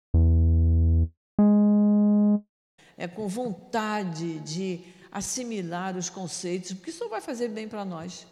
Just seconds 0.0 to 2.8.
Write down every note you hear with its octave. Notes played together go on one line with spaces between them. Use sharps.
E2
G#3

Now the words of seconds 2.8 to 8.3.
é com vontade de assimilar os conceitos, porque isso vai fazer bem para nós.